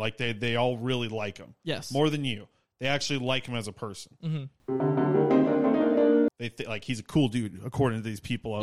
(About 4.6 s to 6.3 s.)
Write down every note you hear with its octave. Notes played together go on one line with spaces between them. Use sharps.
C3
D3
D3 F#3
D#3 G3
C4 D#4
A#3 D4
A3 C4
D#4
A#3 D4
A#3 D4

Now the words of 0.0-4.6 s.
Like they they all really like him. Yes. more than you. They actually like him as a person.